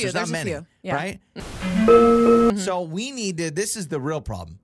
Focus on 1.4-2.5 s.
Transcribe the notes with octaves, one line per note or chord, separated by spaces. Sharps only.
F#3
A3
A#3 A#4
A#4